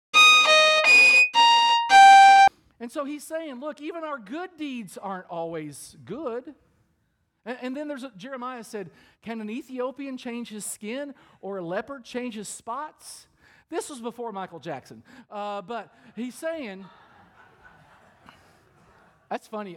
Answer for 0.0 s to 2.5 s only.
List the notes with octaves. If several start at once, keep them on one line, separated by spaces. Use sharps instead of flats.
D#6
D#5
D#7
A#5
G5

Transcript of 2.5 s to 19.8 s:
And so he's saying, look, even our good deeds aren't always good. And, and then there's a, Jeremiah said, Can an Ethiopian change his skin or a leopard change his spots? This was before Michael Jackson. Uh, but he's saying, That's funny.